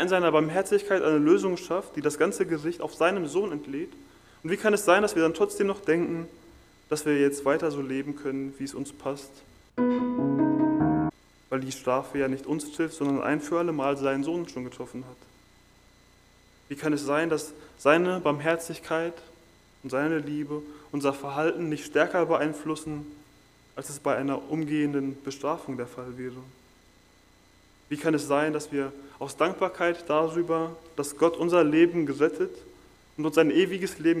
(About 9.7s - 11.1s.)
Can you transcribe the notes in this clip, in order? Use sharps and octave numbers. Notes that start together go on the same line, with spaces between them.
B3
B3
C#3
D#4
D#4
D#2